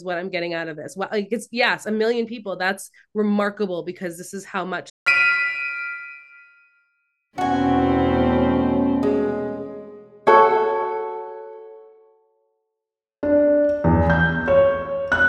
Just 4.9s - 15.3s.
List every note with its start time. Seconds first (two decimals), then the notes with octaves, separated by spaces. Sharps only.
5.06 F6 B6 D7 D#7
7.38 E2 B2 A3 C4 C#4 F#4 G#5
9.03 G#3
10.27 F#4 A4 C#5
13.23 D4
13.84 E2
14.10 G6
14.48 C#5
15.12 F#6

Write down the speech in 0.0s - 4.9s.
what I'm getting out of this. Well, like it's yes, a million people. That's remarkable because this is how much